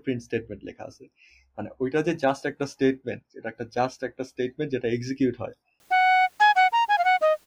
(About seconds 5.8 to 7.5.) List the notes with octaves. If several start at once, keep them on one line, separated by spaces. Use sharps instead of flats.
F#5
G#5
F#5
A#5
G#5
F5
F#5
D#5